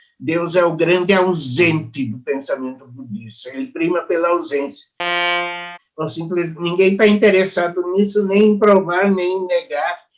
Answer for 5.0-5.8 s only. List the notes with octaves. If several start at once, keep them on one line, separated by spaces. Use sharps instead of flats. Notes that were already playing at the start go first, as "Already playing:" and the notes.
Already playing: F3